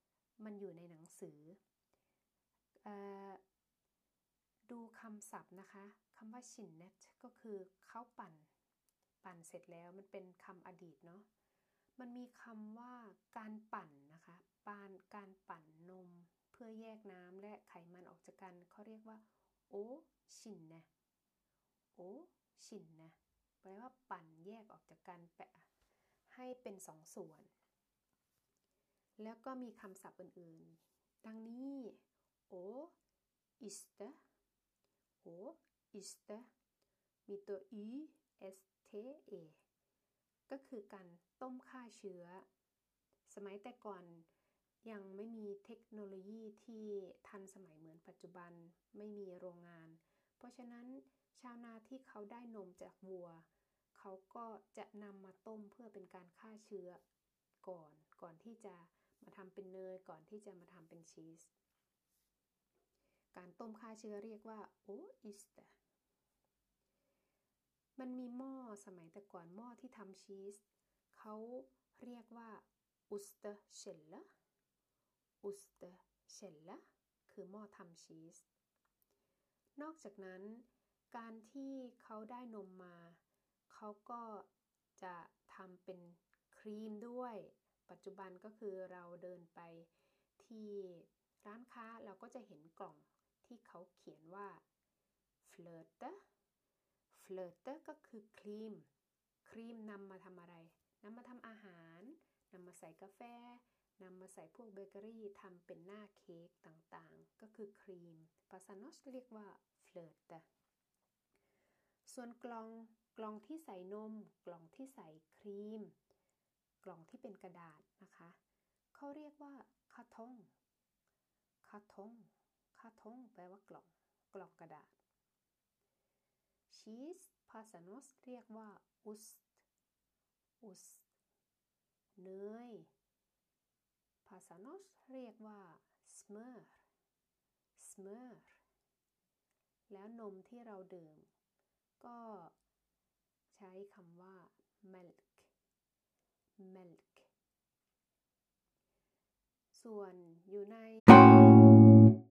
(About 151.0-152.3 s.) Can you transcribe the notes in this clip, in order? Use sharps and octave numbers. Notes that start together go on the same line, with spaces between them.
A2 A#3 C#4 F#4 G5 C6